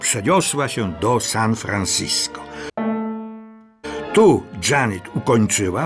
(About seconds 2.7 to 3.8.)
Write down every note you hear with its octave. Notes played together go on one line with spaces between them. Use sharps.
A3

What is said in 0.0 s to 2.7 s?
przeniosła się do San Francisco.